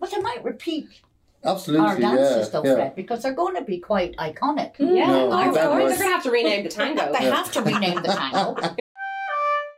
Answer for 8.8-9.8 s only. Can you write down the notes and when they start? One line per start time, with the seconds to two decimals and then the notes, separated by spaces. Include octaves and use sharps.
8.97 G5
9.29 D5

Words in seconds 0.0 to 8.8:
But they might repeat absolutely. our dances, yeah, though, yeah. Fred, because they're going to be quite iconic. Yeah, No, of that course. They're going to have to rename the tango. They have to rename the tango,